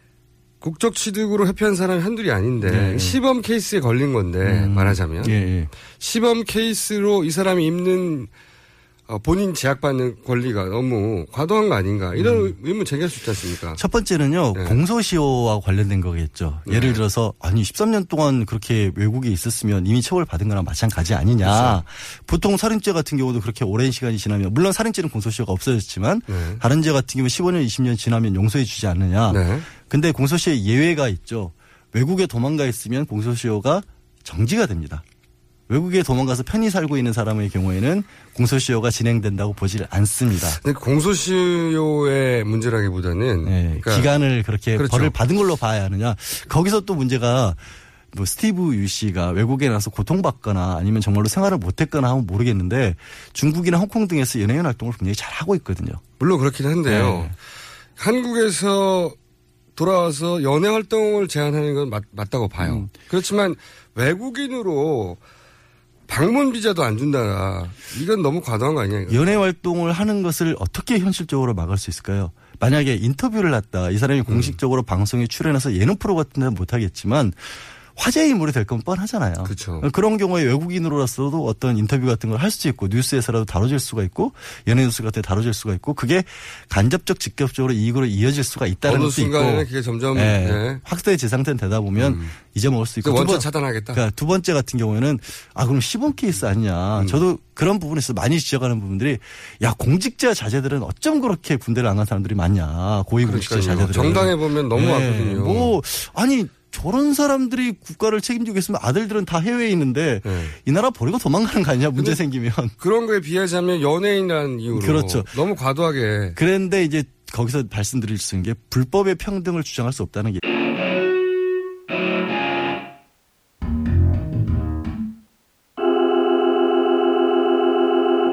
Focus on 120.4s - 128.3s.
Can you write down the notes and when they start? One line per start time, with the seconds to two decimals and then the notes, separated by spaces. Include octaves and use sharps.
120.44 A#3 C#4 D4 F4 A4
120.75 B2 F#3 A3 C4 E4 C#5
120.92 F#4
121.90 A2 F#3 E4
122.27 G2 C#3 F4 G#4 G#5
123.62 D#2
123.86 F1
124.14 D#3
124.32 A2
124.47 D#2
124.84 A3
125.77 C4 F4 G4 G#4 E5 F#5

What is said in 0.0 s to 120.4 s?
국적 취득으로 회피한 사람이 한둘이 아닌데 네. 시범 케이스에 걸린 건데 음. 말하자면 예, 예. 시범 케이스로 이 사람이 입는 어, 본인 제약받는 권리가 너무 과도한 거 아닌가 이런 의문 제기할 수 있지 않습니까? 첫 번째는요, 네. 공소시효와 관련된 거겠죠. 네. 예를 들어서, 아니, 13년 동안 그렇게 외국에 있었으면 이미 처벌 받은 거랑 마찬가지 아니냐. 그렇죠. 보통 살인죄 같은 경우도 그렇게 오랜 시간이 지나면, 물론 살인죄는 공소시효가 없어졌지만, 네. 다른 죄 같은 경우는 15년, 20년 지나면 용서해 주지 않느냐. 네. 근데 공소시효에 예외가 있죠. 외국에 도망가 있으면 공소시효가 정지가 됩니다. 외국에 도망가서 편히 살고 있는 사람의 경우에는 공소시효가 진행된다고 보질 않습니다. 공소시효의 문제라기보다는 네, 그러니까 기간을 그렇게 그렇죠. 벌을 받은 걸로 봐야 하느냐. 거기서 또 문제가 뭐 스티브 유 씨가 외국에 나서 고통받거나 아니면 정말로 생활을 못했거나 하면 모르겠는데 중국이나 홍콩 등에서 연예인 활동을 굉장히 잘 하고 있거든요. 물론 그렇긴 한데요. 네. 한국에서 돌아와서 연애 활동을 제한하는 건 맞, 맞다고 봐요. 음. 그렇지만 외국인으로 방문 비자도 안 준다. 이건 너무 과도한 거 아니야? 이거? 연예 활동을 하는 것을 어떻게 현실적으로 막을 수 있을까요? 만약에 인터뷰를 했다. 이 음. 사람이 공식적으로 방송에 출연해서 예능 프로 같은 데는 못하겠지만 화제 인물이 될 건 뻔하잖아요. 그쵸. 런 경우에 외국인으로서도 어떤 인터뷰 같은 걸 할 수도 있고 뉴스에서라도 다뤄질 수가 있고 연예 뉴스 같은 데 다뤄질 수가 있고 그게 간접적 직접적으로 이익으로 이어질 수가 있다는 어느 것도 순간에는 있고 그게 점점 예, 네. 확대 재상태는 되다 보면 잊어먹을 수그 있고 두 원천 번- 차단하겠다. 그러니까 두 번째 같은 경우에는 아 그럼 시범 케이스 아니냐. 음. 저도 그런 부분에서 많이 지적하는 부분들이 야 공직자 자제들은 어쩜 그렇게 군대를 안 간 사람들이 많냐. 고위 공직자. 자제들은 정당해 보면 너무 네, 많거든요. 뭐 아니 저런 사람들이 국가를 책임지고 있으면 아들들은 다 해외에 있는데 네. 이 나라 버리고 도망가는 거 아니냐 문제 생기면 그런 거에 비하자면 연예인이라는 이유로 그렇죠. 너무 과도하게 그런데 이제 거기서 말씀드릴 수 있는 게 불법의 평등을 주장할 수 없다는 게